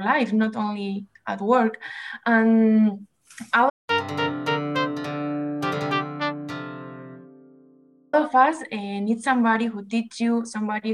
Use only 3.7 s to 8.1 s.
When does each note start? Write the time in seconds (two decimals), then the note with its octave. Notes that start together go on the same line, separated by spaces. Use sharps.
3.89 G2 A#4
3.98 C3
4.08 D3
4.17 C3 F3 A#4
4.46 D3 A#4
4.76 C3 C5
4.96 F3
5.04 D3
5.62 C3 F3 G4
5.72 D3 G3
5.81 C3 F3
5.91 D3 G4
6.20 D4
6.49 C3 F3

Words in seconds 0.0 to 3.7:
life, not only at work. And all